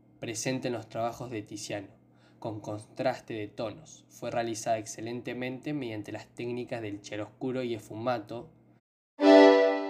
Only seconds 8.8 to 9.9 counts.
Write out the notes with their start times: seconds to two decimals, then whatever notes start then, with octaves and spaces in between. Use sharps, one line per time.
9.20 D4 G4 B4 E5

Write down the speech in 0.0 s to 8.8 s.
presente en los trabajos de Tiziano, con contraste de tonos. Fue realizada excelentemente mediante las técnicas del chiaroscuro y esfumato